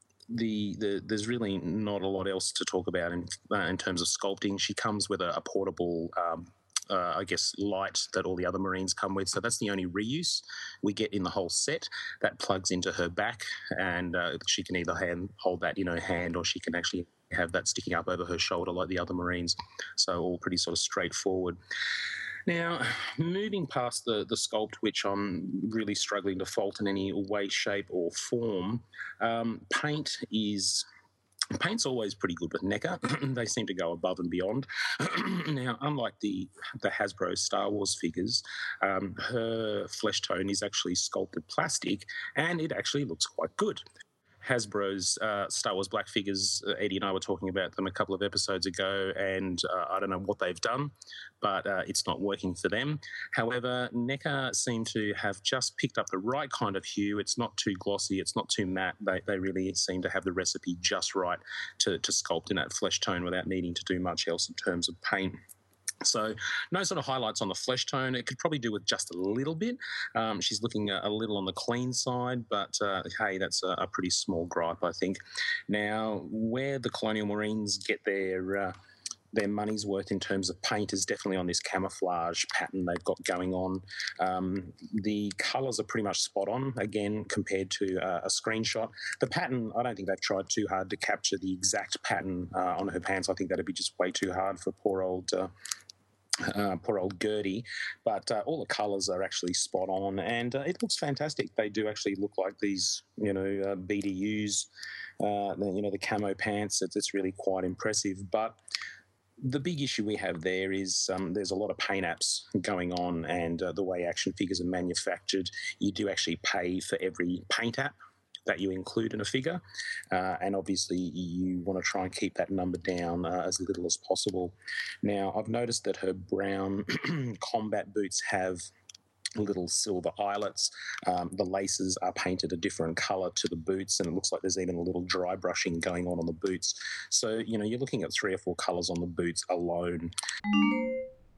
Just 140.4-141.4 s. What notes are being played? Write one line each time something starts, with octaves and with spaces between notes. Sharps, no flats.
G#3
D4
A#3
C5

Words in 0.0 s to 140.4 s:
the, the there's really not a lot else to talk about in uh, in terms of sculpting. She comes with a, a portable. Um, uh, I guess light that all the other Marines come with. So that's the only reuse we get in the whole set. That plugs into her back, and uh, she can either hand, hold that in her hand, or she can actually have that sticking up over her shoulder like the other Marines. So all pretty sort of straightforward. Now, moving past the, the sculpt, which I'm really struggling to fault in any way, shape, or form, um, paint is. Paint's always pretty good with NECA. they seem to go above and beyond. now, unlike the the Hasbro Star Wars figures, um, her flesh tone is actually sculpted plastic, and it actually looks quite good. Hasbro's uh, Star Wars Black figures. Uh, Eddie and I were talking about them a couple of episodes ago, and uh, I don't know what they've done, but uh, it's not working for them. However, NECA seem to have just picked up the right kind of hue. It's not too glossy, it's not too matte. They, they really seem to have the recipe just right to, to sculpt in that flesh tone without needing to do much else in terms of paint. So, no sort of highlights on the flesh tone. It could probably do with just a little bit. Um, she's looking a, a, little on the clean side, but uh, hey, that's a, a, pretty small gripe, I think. Now, where the Colonial Marines get their uh, their money's worth in terms of paint is definitely on this camouflage pattern they've got going on. Um, the colours are pretty much spot on, again, compared to uh, a screenshot. The pattern, I don't think they've tried too hard to capture the exact pattern uh, on her pants. I think that'd be just way too hard for poor old uh, uh, poor old Gertie, but uh, all the colours are actually spot on, and uh, it looks fantastic. They do actually look like these, you know, uh, BDUs, uh, the, you know, the camo pants. It's, it's, really quite impressive. But the big issue we have there is um, there's a lot of paint apps going on, and uh, the way action figures are manufactured, you do actually pay for every paint app that you include in a figure. Uh, and obviously, you want to try and keep that number down uh, as little as possible. Now, I've noticed that her brown combat boots have little silver eyelets. Um, the laces are painted a different color to the boots, and it looks like there's even a little dry brushing going on on the boots. So, you know, you're looking at three or four colors on the boots alone.